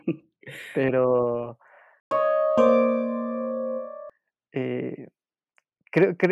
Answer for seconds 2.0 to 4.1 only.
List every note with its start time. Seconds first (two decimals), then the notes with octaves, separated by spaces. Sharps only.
2.11 C#5 D#5
2.57 A#3 C5 D5 D6